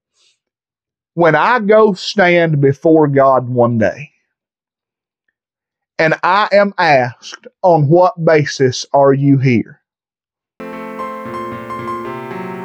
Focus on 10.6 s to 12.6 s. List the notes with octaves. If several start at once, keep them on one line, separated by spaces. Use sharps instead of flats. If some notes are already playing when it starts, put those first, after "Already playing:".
Already playing: F3 A3 C4
A3
C4 C6
A#2
C6
A#2
C6
A#2
C6
C3
F#3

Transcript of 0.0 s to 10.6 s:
When I go stand before God one day and I am asked, on what basis are you here?